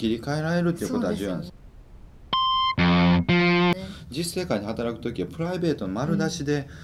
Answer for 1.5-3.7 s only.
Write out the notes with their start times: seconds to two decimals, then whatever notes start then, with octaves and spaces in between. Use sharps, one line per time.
2.33 C6
2.78 F2
3.29 F3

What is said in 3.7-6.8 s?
そうよね。実世界で働く時はプライベートの丸出しで、